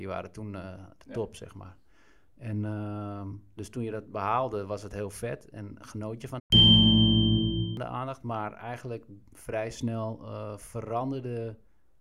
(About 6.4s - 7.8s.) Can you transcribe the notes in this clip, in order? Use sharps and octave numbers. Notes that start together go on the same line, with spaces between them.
A#1 A2 G7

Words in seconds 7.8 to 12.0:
de aandacht. Maar eigenlijk vrij snel eh, veranderde